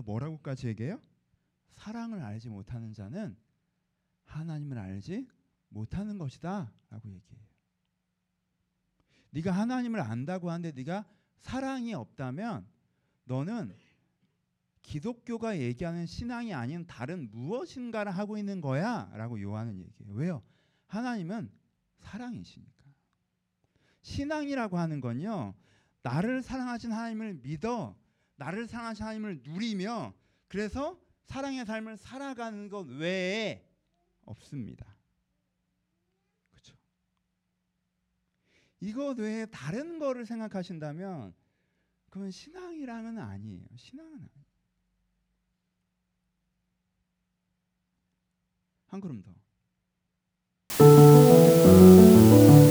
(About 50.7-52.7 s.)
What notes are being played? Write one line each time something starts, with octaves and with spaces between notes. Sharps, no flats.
D3 A4
D3
B3
E3
E3
F#2
F#3
A3
A2
D4 B4
D3 B4